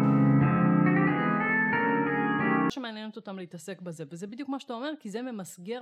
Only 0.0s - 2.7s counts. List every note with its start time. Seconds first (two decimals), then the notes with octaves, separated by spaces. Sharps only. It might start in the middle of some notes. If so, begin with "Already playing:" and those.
Already playing: C#3 E3 G#3 C4 A4
0.41 D3 F3 G#3 C4
0.86 F#4
0.96 G4
1.07 E3 G#3 B3 G#4
1.40 A4
1.73 D3 F#3 A3 C#4 A#4
2.06 G#4
2.39 D#3 F#3 A3 C#4 G4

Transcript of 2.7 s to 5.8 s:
שמעניינת אותם להתעסק בזה, וזה בדיוק מה שאתה אומר, כי זה ממסגר